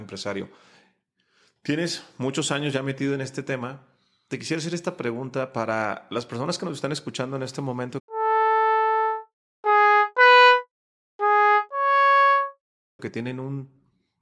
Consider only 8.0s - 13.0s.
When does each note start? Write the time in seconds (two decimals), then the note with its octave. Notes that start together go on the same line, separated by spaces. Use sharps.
8.11 A4
9.66 G#4
10.18 B4
11.21 G#4
11.73 C#5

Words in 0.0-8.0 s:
empresario. Tienes muchos años ya metido en este tema. Te quisiera hacer esta pregunta para las personas que nos están escuchando en este momento